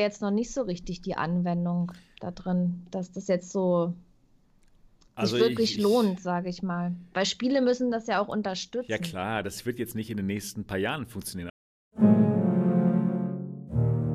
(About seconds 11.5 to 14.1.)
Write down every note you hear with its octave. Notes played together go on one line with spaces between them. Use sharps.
A2 C3 D#3 F#3 G#3 A3
C#3 F3 F#3 A3
D#2 A#2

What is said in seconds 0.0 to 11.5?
jetzt noch nicht so richtig die Anwendung da drin, dass das jetzt so also sich wirklich ich, lohnt, sage ich mal. Weil Spiele müssen das ja auch unterstützen. Ja klar, das wird jetzt nicht in den nächsten paar Jahren funktionieren,